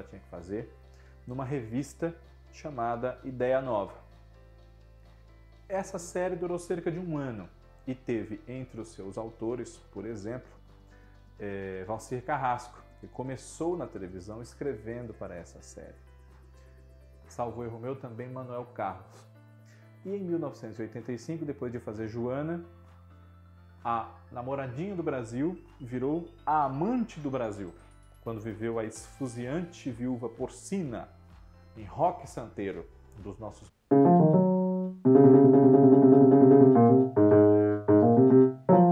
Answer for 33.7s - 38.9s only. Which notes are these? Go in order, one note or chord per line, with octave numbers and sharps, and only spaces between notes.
C#3
F3
D#3
F#3
C3
C#3
C3
C#3
C3
C#3
C3
C#3
C3
C#3
C3
C#3
C3
C#3
C3
C#3
C3
A#2
C3
G#2
G#2
G#2
A#2
C3
C3
F#3
F3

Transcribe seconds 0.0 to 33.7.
tinha que fazer numa revista chamada Ideia Nova. Essa série durou cerca de um ano e teve entre os seus autores, por exemplo, é, Valcir Carrasco, que começou na televisão escrevendo para essa série. Salvo erro meu também Manuel Carlos. E em 1985, depois de fazer Joana, a namoradinha do Brasil virou a amante do Brasil, quando viveu a esfuziante viúva porcina em Roque Santeiro, dos nossos